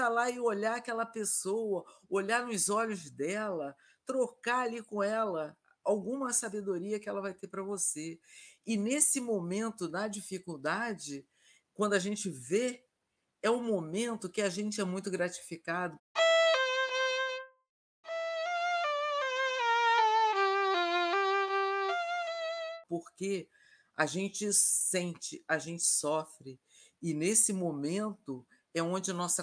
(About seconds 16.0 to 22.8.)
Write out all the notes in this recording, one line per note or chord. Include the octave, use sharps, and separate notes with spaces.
E5
C5
C5
E5
F5
D5
C5
A#4
A4
G4
F4
G4
G4
F5
E5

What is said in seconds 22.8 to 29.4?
porque a gente sente, a gente sofre. E nesse momento é onde nossa